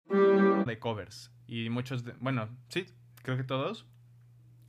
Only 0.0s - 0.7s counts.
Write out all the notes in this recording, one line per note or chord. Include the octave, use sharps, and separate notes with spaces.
E3 G3 A#3 C#4 G4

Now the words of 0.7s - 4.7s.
de covers. Y muchos, de, bueno, sí, creo que todos